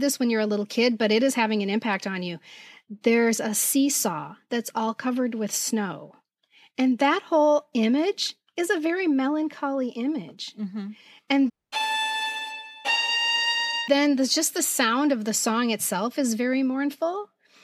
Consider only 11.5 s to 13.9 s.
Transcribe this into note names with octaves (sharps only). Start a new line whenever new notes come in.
A5
A#5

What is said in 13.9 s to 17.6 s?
then there's just the sound of the song itself is very mournful.